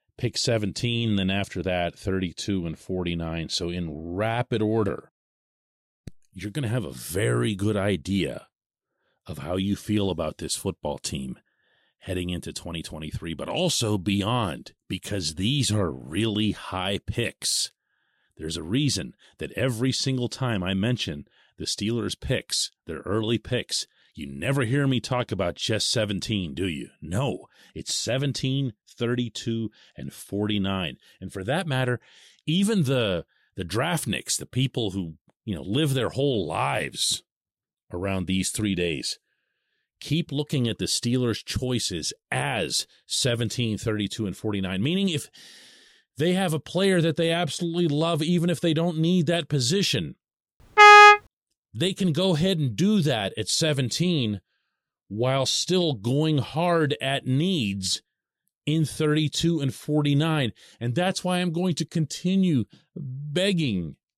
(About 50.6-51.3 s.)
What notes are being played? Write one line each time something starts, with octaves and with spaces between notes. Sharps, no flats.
G#4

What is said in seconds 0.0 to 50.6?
pick 17, then after that, 32 and 49. So in rapid order, you're going to have a very good idea of how you feel about this football team heading into 2023, but also beyond, because these are really high picks. There's a reason that every single time I mention the Steelers picks, their early picks, you never hear me talk about just 17, do you? No, it's 17, 32, and 49. And for that matter, even the, the draftniks, the people who, you know, live their whole lives around these three days, keep looking at the Steelers choices as 17, 32, and 49. Meaning if, they have a player that they absolutely love, even if they don't need that position.